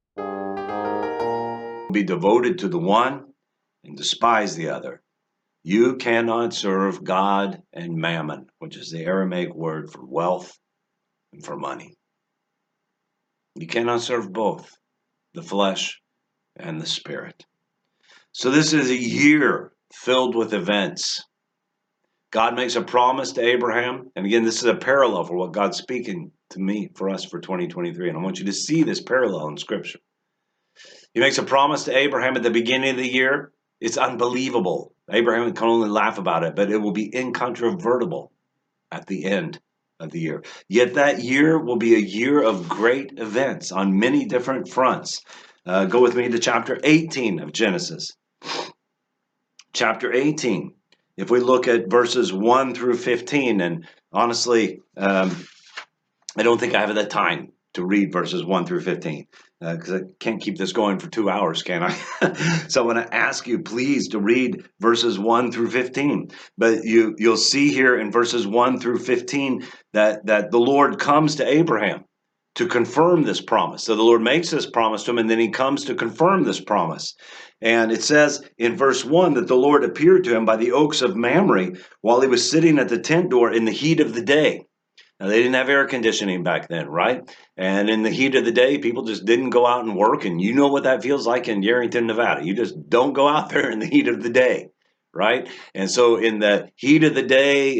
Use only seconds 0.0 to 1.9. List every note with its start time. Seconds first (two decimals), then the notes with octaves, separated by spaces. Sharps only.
0.17 G2 G#4
0.57 G4
0.69 G#2 G#4
0.85 A#4
1.03 A#4
1.19 A#2 A#4